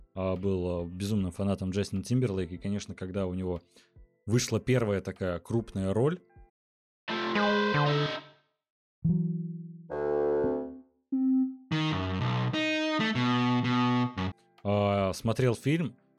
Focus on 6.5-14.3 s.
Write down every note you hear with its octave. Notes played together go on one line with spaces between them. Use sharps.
F3 A3
G#3 B4 C5
D3
D#4 E5
E3 F#3
D2
C4
C4
D#3
F#2
B1
D#4
A3
B2
B2
F#2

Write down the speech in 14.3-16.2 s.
а, смотрел фильм,